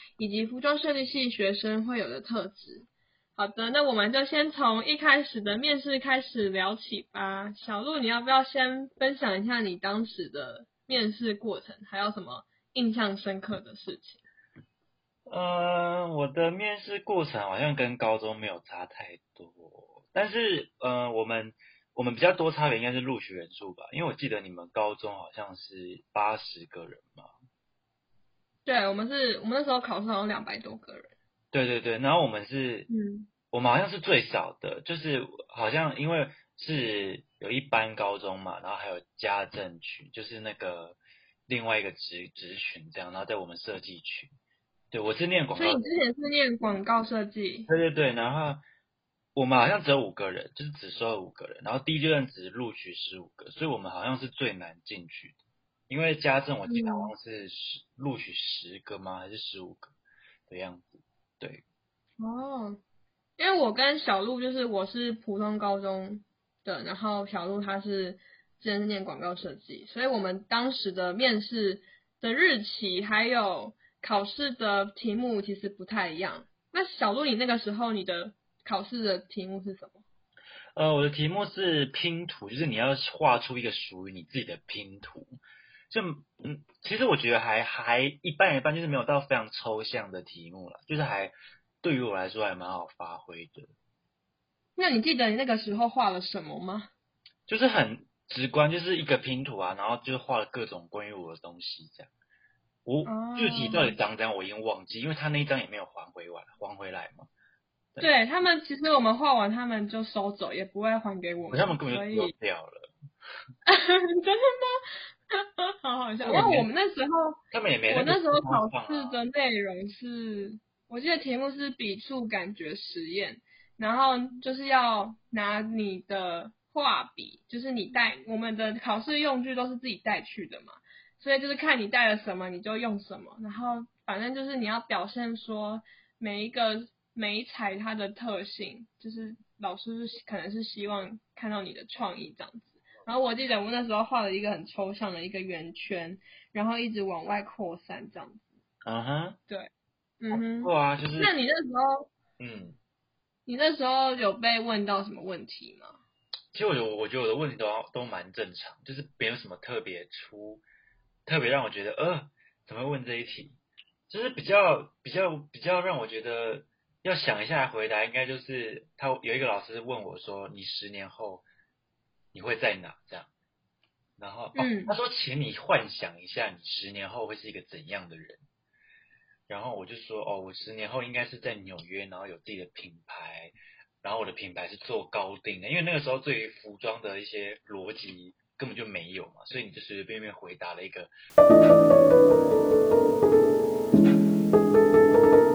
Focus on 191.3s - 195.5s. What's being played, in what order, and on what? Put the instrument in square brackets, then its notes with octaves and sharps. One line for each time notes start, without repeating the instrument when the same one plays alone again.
[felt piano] D5
E3 A3 D4 F4 D#5
D5
C#5
B4
A#4
A4
A4
A#4
G#4
A4
E3 G#3 C#4 E4
G#4
A4
A4
A#4
A4
A#4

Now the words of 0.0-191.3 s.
以及服装设计系学生会有的特质。好的，那我们就先从一开始的面试开始聊起吧。小鹿，你要不要先分享一下你当时的面试过程，还有什么印象深刻的事情？呃，我的面试过程好像跟高中没有差太多，但是呃，我们我们比较多差别应该是录取人数吧，因为我记得你们高中好像是八十个人嘛。对，我们是我们那时候考试好像两百多个人。对对对，然后我们是，嗯，我们好像是最少的，就是好像因为是有一般高中嘛，然后还有家政群，就是那个另外一个职职群这样，然后在我们设计群。对，我是念广告所以你之前是念广告设计？对对对，然后我们好像只有五个人，就是只收了五个人，然后第一阶段只录取十五个，所以我们好像是最难进去的，因为家政我记得好像是十、录取十个吗？还是十五个的样子？对，哦，因为我跟小鹿就是我是普通高中的，然后小鹿他是之前是念广告设计，所以我们当时的面试的日期还有考试的题目其实不太一样。那小鹿你那个时候你的考试的题目是什么？呃，我的题目是拼图，就是你要画出一个属于你自己的拼图。就嗯，其实我觉得还还一般一般，就是没有到非常抽象的题目了，就是还对于我来说还蛮好发挥的。那你记得你那个时候画了什么吗？就是很直观，就是一个拼图啊，然后就是画了各种关于我的东西这样。我哦具体到底长怎样我已经忘记，因为他那一张也没有还回完，还回来嘛。对对他们，其实我们画完他们就收走，也不会还给我们，他们根本所以就丢掉了，真的吗？好好笑。然后我们那时候，他们也没我那时候考放试的内容是，我记得题目是笔触感觉实验，然后就是要拿你的画笔，就是你带我们的考试用具都是自己带去的嘛，所以就是看你带了什么你就用什么，然后反正就是你要表现说每一个美彩它的特性，就是老师是可能是希望看到你的创意这样子。然后我记得我那时候画了一个很抽象的一个圆圈，然后一直往外扩散这样子。嗯哼，嗯哼，对啊，就是那你那时候，嗯，你那时候有被问到什么问题吗？其实我觉得我觉得我的问题都都蛮正常，就是没有什么特别出，特别让我觉得呃怎么会问这一题，就是比较比较比较让我觉得要想一下回答，应该就是他有一个老师问我说你十年后你会在哪这样，然后、哦嗯他说请你幻想一下你十年后会是一个怎样的人。然后我就说，哦，我十年后应该是在纽约，然后有自己的品牌，然后我的品牌是做高定的，因为那个时候对于服装的一些逻辑根本就没有嘛，所以你就随随便便回答了一个